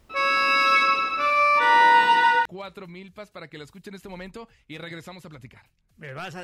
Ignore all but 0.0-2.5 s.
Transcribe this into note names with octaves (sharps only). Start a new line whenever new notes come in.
C#5 E6
D5
B4 A#5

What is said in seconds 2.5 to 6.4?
Cuatro Milpas para que la escuchen en este momento y regresamos a platicar. Me vas a